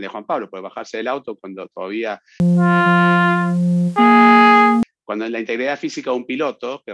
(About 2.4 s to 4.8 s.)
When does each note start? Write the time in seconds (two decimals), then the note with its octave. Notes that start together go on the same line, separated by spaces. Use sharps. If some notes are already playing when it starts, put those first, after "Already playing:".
Already playing: F3
2.57 F4
2.86 F3
3.98 A#3 G#4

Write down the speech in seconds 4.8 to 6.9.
cuando en la integridad física de un piloto, que